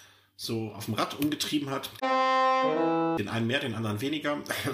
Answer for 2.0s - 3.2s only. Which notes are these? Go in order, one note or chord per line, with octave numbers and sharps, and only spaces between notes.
C4
D#3
E3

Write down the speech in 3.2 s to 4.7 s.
Den einen mehr, den anderen weniger.